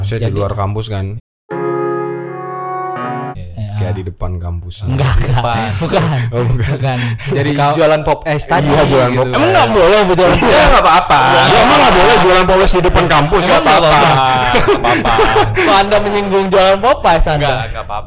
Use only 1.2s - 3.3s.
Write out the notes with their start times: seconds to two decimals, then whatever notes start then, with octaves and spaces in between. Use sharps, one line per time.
1.51 C#3 F3 G#4
2.27 F#4
2.96 B2
3.03 C#3